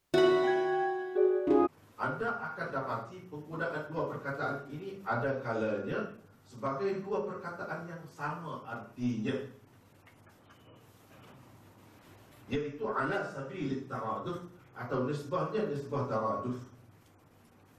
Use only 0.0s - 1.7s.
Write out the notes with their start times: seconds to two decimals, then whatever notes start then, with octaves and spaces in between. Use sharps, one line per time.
0.14 F#4 E5 B5
0.44 G5 G#6
1.15 F#4 G#4 D5
1.47 C#4 D#4 F4 G#4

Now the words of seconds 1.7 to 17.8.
anda akan dapati penggunaan dua perkataan ini ada kalanya sebagai dua perkataan yang sama artinya. Iaitu ala sabilit taraduf atau nisbahnya nisbah taraduf